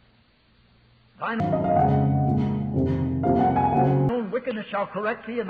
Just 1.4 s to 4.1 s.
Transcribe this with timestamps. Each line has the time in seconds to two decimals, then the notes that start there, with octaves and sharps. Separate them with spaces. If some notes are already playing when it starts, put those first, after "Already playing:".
Already playing: G#1 F#2 D#3 F#3 C4 F5
1.52 D#5
1.64 F5
1.76 F2 C#3 G#3 C4 F#5
2.25 A#1 A#2 G#3
2.74 F2 C3 D#3
3.23 C2 C3 F3 A#3 F5
3.39 F#5
3.56 G#5
3.72 D#2 C#3 F#3 C4 F#5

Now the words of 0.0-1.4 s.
Thine